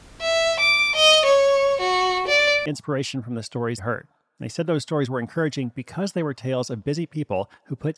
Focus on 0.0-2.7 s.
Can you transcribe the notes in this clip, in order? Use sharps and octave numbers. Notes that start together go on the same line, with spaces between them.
E5
D6
D#5
C#5
F#4
D5